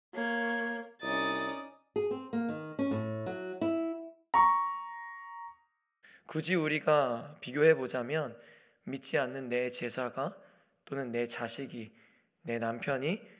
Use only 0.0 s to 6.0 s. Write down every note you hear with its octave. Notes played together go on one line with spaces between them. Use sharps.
A#3 C#5
C2 C#4 D#4 D5 D#6 A6
G#4
C4
A#3
D#3
C#4
A2
F#3
E4
A#5 C#6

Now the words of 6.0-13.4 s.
굳이 우리가 비교해 보자면 믿지 않는 내 제사가 또는 내 자식이 내 남편이